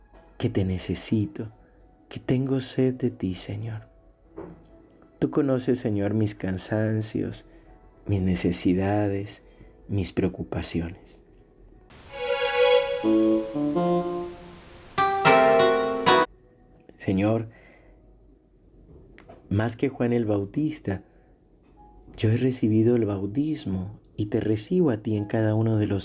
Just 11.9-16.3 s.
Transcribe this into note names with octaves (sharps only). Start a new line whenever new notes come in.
B4 C#5 G#5 C#6 F6
A2
D3
F3
G4
A3 C4 A#4 E5
F#4
B3 D#4 E4 F#4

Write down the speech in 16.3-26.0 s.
Señor, más que Juan el Bautista, yo he recibido el bautismo y te recibo a ti en cada uno de los